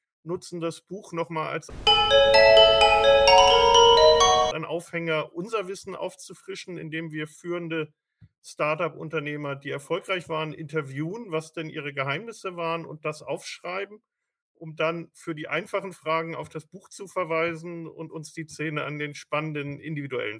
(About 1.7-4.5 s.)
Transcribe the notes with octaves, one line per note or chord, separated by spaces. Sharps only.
A4 G#5
C#5
E5 A5
A4
A4 G#5
C#5
F#5 A#5
B5
A#4 A#5
A#4 B5
D#5
F#5 C#6